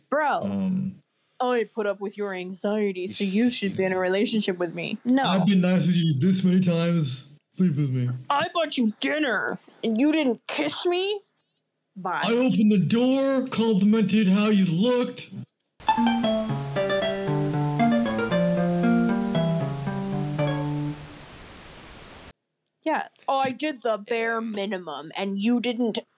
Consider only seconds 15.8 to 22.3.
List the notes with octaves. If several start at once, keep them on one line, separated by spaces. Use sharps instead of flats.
A5
A#3
G5
A3 E5
C#3
G3 D5
D5
G3 E5
D3
D3
A#3 F5
D5
A2 C#5
A#4
F3 D5
F3
A#3
G3
E3 E5
C#3
G3
D3
D3 D5
C#5